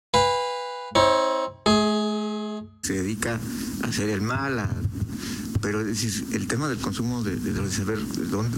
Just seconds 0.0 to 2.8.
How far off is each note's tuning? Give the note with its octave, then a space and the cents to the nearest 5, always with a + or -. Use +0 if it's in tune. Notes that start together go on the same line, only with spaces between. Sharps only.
B4 +0 F5 +0 G#5 -40
C4 +10 D#4 +45 C#5 -10
A3 -45 G#4 +10